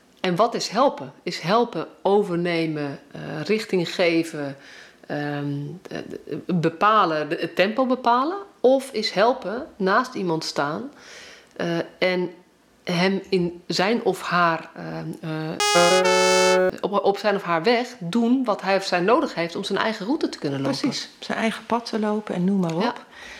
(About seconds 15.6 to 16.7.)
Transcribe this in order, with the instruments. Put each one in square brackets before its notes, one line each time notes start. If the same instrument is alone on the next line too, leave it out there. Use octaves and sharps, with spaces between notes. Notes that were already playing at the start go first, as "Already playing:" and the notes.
Already playing: [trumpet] G#4
[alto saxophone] F3
F#3
[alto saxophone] F#3 [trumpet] A4